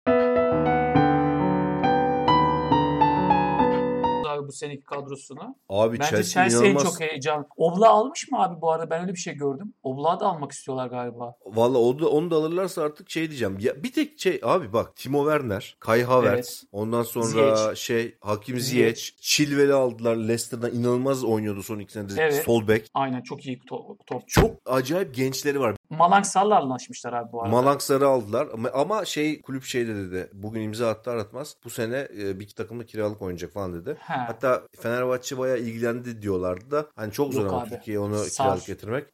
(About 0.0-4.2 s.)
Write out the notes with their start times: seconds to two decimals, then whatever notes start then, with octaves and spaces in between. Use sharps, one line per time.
0.07 B3 E5
0.36 E5
0.51 D#2
0.66 F#5
0.95 D3 G5
1.39 F#3
1.83 B3 G5
2.27 D#2 B5
2.71 D3 A#5
3.01 A5
3.16 F#3
3.30 G#5
3.59 B3 A5
4.04 A#5